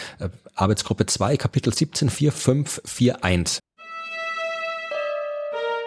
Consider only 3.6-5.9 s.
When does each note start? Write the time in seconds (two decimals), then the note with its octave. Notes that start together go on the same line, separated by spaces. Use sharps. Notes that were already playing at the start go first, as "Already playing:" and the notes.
3.81 E5
4.91 D5 D#5
5.53 A#4